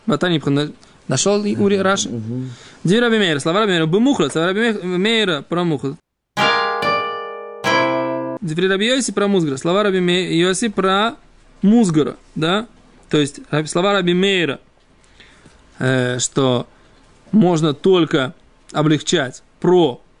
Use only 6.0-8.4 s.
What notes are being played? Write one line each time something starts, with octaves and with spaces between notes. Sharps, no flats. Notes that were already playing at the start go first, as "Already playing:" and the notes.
G#3 G4 A#4 F5
D5
C3 E4 G5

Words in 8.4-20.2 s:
Две Раби Йоси про Музгара, слова Раби Йоси про Музгара, да? То есть слова Раби Мейра, э, что можно только облегчать про